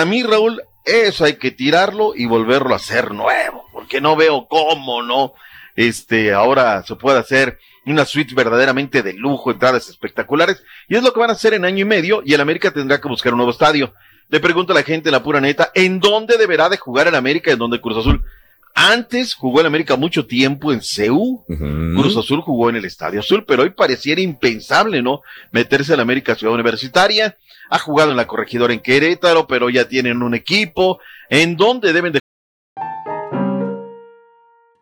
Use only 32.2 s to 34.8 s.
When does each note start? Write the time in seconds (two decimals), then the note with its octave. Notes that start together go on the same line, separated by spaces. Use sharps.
32.77 G5 A5
33.06 G#4 D#5 A5 A#5
33.31 C#3 F#3 G3 C4 C#4
33.60 A#4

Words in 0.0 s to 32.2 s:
mí, Raúl, eso hay que tirarlo y volverlo a hacer nuevo, porque no veo cómo, ¿no? Este, ahora se puede hacer una suite verdaderamente de lujo, entradas espectaculares, y es lo que van a hacer en año y medio, y el América tendrá que buscar un nuevo estadio. Le pregunto a la gente, la pura neta, ¿en dónde deberá de jugar el América, en dónde Cruz Azul? Antes jugó el América mucho tiempo en CEU, Cruz Azul jugó en el Estadio Azul, pero hoy pareciera impensable, ¿no? Meterse en la América Ciudad Universitaria. Ha jugado en la corregidora en Querétaro, pero ya tienen un equipo. ¿En dónde deben de